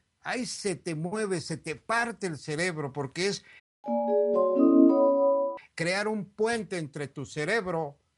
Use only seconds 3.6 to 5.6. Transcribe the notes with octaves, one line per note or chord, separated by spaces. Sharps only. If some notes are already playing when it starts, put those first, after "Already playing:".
A#3 D5 G#5
G#4 D5
G3 F#4 C#5 F#5 C6
B3 C#4 E4 A4 D#5 D#6
C#5 F#5 B5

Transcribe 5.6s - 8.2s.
crear un puente entre tu cerebro